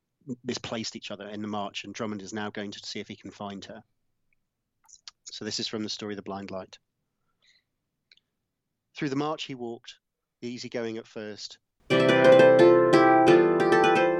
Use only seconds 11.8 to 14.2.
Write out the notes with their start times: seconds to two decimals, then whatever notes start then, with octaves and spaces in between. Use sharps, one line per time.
11.90 C3 E3 G3 D5
12.00 E5
12.09 B4 D5
12.24 C5
12.32 B4
12.39 A4 C5
12.59 F4 A4
12.93 E4 G4
13.27 E3 G3 B3 F4 A4
13.60 G4
13.72 A4
13.84 B4
13.95 A4 C5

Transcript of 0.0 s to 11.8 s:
misplaced each other in the march, and Drummond is now going to see if he can find her. So this is from the story The Blind Light. Through the march he walked, easygoing at first,